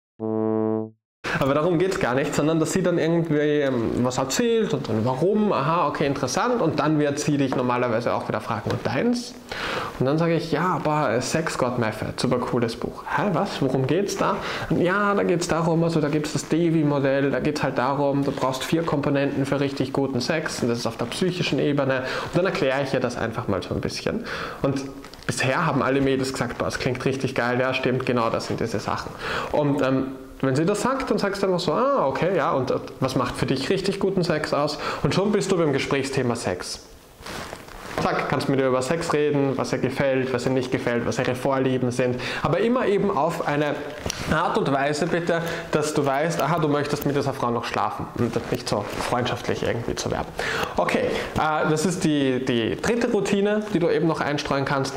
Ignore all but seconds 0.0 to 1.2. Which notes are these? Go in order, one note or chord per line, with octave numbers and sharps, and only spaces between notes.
A2